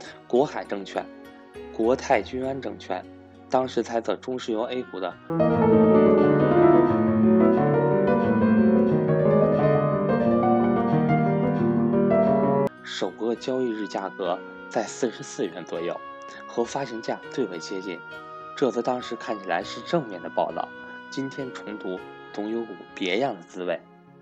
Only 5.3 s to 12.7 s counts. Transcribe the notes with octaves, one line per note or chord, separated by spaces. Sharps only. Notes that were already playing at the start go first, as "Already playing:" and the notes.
Already playing: E3
A#3 D#5
A#4
A2
A4
A2 D#4
D#4
F#3 D4
G#3 D4
D4
D3
D#4
B3 D#4
F4
F3 D#4
E4
B3 D#4
A2
A2
F#3
B3 E4
D3 F#4
D3 A#4
G3
A#3 B4
A2 B4
A2 C5
F#3
B3
D#3
D#3 C#5
D5
G#3
D5
B3 D#5
D5
D3 D#5
D3
G3
A#3 C5
D5
A#2
D5
A#2 F#5
G3 F#5
A#3
D#3
D#3 F5
G3
B3
A#2
A#2
G3
A#3 E5
C#3
C#3